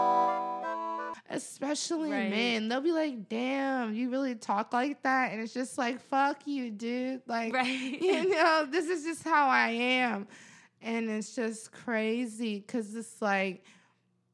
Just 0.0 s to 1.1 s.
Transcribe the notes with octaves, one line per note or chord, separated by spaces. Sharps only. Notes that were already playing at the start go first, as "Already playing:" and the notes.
Already playing: G3 B3 E4
D5 F5
A3 E4 C5 E5
B4 D5